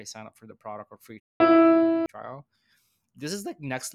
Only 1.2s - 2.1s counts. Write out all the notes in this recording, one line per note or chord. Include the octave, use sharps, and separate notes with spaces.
E4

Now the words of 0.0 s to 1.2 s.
sign up for the product or free